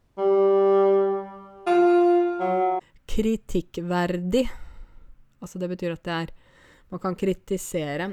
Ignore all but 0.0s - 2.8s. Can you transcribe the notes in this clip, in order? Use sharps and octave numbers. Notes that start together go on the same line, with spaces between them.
G3
F4
F#3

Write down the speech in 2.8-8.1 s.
kritikkverdig. Altså det betyr at det er Man kan kritisere.